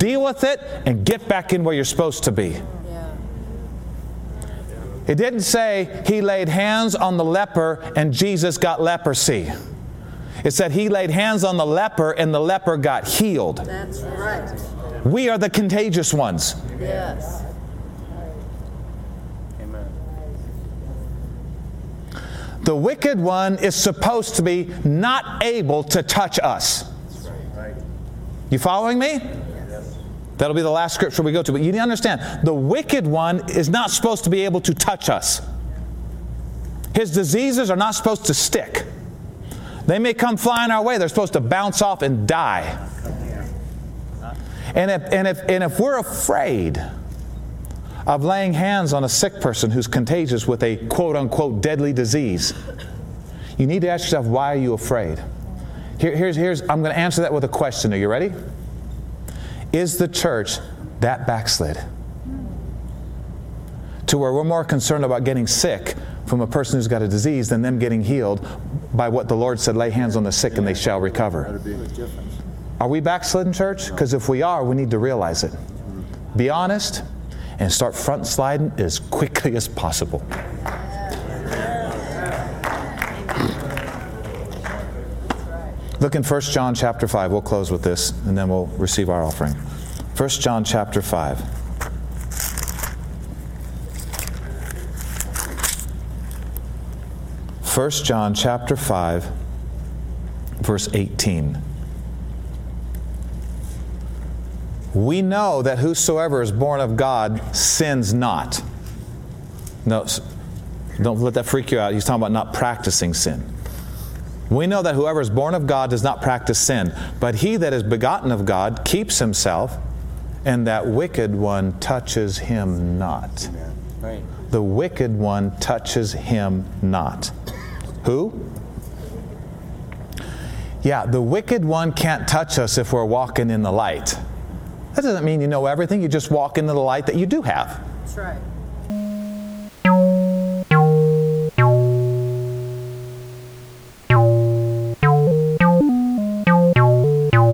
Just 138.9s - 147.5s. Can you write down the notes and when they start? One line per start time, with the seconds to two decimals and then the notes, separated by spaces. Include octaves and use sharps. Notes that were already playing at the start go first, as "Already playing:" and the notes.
Already playing: G#3
139.85 F#3
140.71 D#3
141.58 B2
144.10 B2
144.16 A#2
145.03 D3
145.27 F3
145.31 D#3
145.60 F3
145.81 D4
145.89 B3
146.18 G#3
146.47 F3
146.76 B2
147.04 D3
147.33 A#2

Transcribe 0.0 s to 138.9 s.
deal with it, and get back in where you're supposed to be. It didn't say he laid hands on the leper and Jesus got leprosy. It said he laid hands on the leper and the leper got healed. That's right. We are the contagious ones. Yes. Amen. The wicked one is supposed to be not able to touch us. That's right. You following me? That'll be the last scripture we go to. But you need to understand the wicked one is not supposed to be able to touch us. His diseases are not supposed to stick. They may come flying our way, they're supposed to bounce off and die. And if, and if, and if we're afraid of laying hands on a sick person who's contagious with a quote unquote deadly disease, you need to ask yourself, why are you afraid? Here, here's, here's, I'm going to answer that with a question. Are you ready? Is the church that backslid? To where we're more concerned about getting sick from a person who's got a disease than them getting healed by what the Lord said lay hands on the sick and they shall recover. Are we backslidden, church? Because if we are, we need to realize it. Be honest and start front sliding as quickly as possible. Look in 1 John chapter 5. We'll close with this and then we'll receive our offering. 1 John chapter 5. First John chapter 5 verse 18. We know that whosoever is born of God sins not. No, don't let that freak you out. He's talking about not practicing sin. We know that whoever is born of God does not practice sin, but he that is begotten of God keeps himself, and that wicked one touches him not. Right. The wicked one touches him not. Who? Yeah, the wicked one can't touch us if we're walking in the light. That doesn't mean you know everything, you just walk into the light that you do have, That's right.